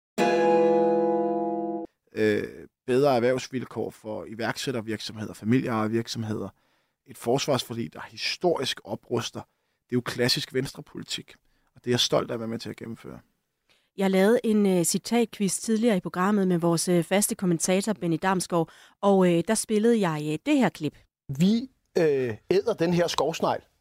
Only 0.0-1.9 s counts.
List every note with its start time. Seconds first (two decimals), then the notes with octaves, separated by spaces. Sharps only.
0.18 E3 G#3 E4 F4 B4 G#5